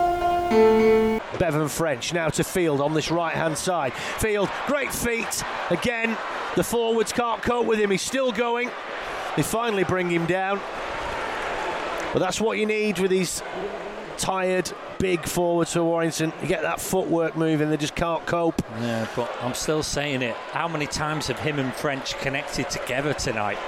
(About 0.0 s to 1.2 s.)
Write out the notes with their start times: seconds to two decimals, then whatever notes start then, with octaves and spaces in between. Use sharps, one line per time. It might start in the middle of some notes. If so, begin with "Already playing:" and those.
Already playing: F4
0.21 F4
0.51 A3
0.79 A3